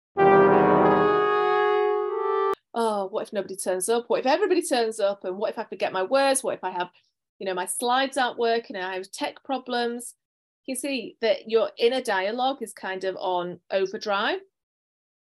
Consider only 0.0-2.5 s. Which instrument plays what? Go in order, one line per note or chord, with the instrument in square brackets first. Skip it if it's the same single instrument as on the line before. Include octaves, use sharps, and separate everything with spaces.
[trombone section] E2 C3 D#3 G3 F4 G4
F#4 G#4
F#4 G#4
G4 A4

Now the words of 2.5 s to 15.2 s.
Oh, what if nobody turns up? What if everybody turns up? And what if I forget my words? What if I have, you know, my slides aren't working and I have tech problems? You see that your inner dialogue is kind of on overdrive